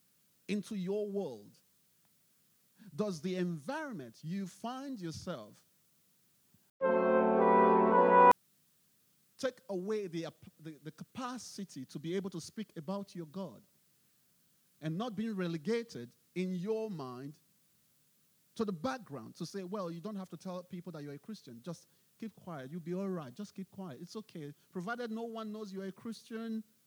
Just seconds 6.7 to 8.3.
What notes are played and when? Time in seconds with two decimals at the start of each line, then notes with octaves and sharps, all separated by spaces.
6.82 F#2 F#3 A3 C4 A4 C5
7.37 G4 B4
7.91 F#2 F#3 B3 G4 B4